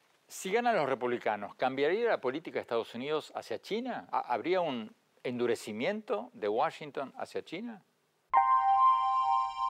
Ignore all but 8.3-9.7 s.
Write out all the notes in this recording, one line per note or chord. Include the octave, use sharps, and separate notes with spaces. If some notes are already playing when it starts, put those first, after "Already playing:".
G5 A#5 C6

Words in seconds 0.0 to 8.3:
Si ganan los republicanos, ¿cambiaría la política de Estados Unidos hacia China? ¿Habría un, endurecimiento de Washington hacia China?